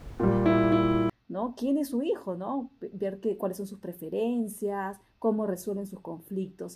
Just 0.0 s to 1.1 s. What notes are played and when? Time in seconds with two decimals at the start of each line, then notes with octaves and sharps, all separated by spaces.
0.20 A#2 G3
0.46 E4
0.72 E4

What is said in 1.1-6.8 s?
¿no? ¿Quién es su hijo, ¿no? Ver que, cuáles son sus preferencias, cómo resuelven sus conflictos.